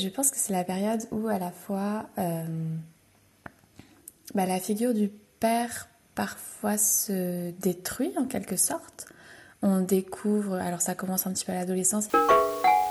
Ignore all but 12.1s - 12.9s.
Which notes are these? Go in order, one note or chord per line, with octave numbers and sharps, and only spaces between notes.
D4 A#4
G#4 B4 E5 F5 C#6
F#5 G#5